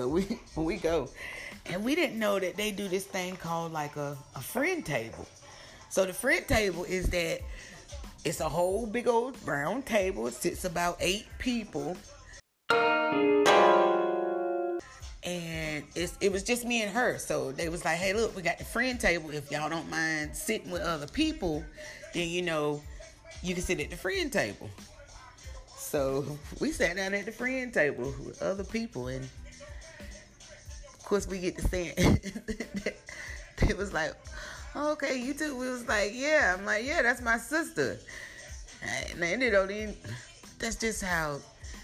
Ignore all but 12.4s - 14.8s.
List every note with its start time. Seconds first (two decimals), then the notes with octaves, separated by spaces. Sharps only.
12.70 A#3 D#4 F6
13.12 D4 G#4
13.46 F3 G3 G#3 F4 F#4 C#5